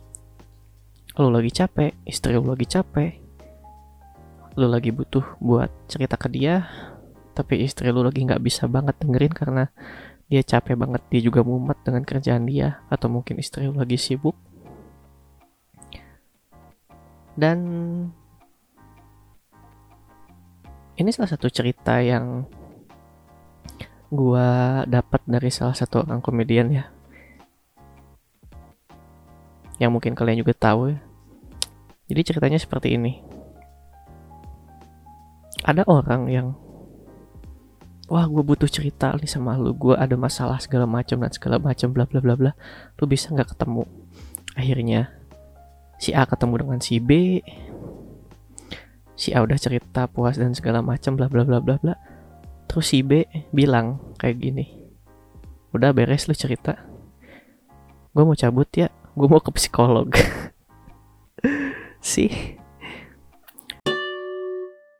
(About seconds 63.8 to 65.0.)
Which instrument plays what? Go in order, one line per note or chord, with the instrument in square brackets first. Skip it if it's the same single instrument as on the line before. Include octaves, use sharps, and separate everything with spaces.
[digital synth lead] F#4 [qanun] D5